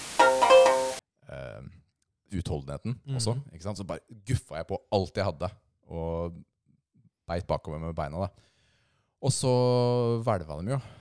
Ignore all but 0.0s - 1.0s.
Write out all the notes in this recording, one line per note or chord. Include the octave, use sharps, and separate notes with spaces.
C3 A#4
G3 A#3
C5
C3